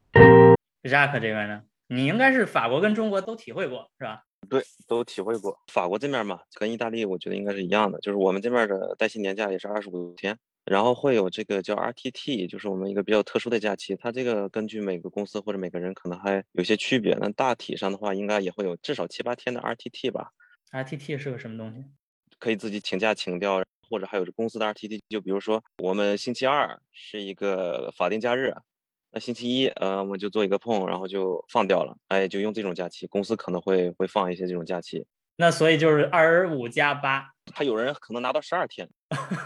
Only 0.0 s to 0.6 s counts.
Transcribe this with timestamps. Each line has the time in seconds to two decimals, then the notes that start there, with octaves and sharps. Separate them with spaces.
0.16 A#2 F3 C4 G4 A#4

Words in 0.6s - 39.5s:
Jack 这边呢，你应该是法国跟中国都体会过，是吧？对，都体会过。法国这面嘛，跟意大利我觉得应该是一样的，就是我们这面的带薪年假也是二十五天，然后会有这个叫 RTT，就是我们一个比较特殊的假期。它这个根据每个公司或者每个人可能还有些区别，那大体上的话，应该也会有至少七八天的 RTT 吧。RTT 是个什么东西？可以自己请假请掉，或者还有公司的 RTT，就比如说我们星期二是一个法定假日。那星期一，呃，我们就做一个碰，然后就放掉了。哎，就用这种假期，公司可能会会放一些这种假期。那所以就是二十五加八，还有人可能拿到十二天。